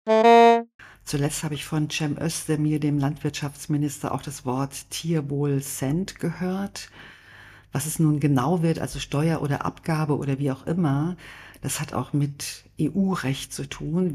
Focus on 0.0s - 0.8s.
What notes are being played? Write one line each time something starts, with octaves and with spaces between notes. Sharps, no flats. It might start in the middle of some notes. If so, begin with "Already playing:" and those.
A3
A#3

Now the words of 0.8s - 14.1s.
Zuletzt habe ich von Cem Özdemir, dem Landwirtschaftsminister, auch das Wort Tierwohl-Cent gehört. Was es nun genau wird, also Steuer oder Abgabe oder wie auch immer, das hat auch mit EU-Recht zu tun.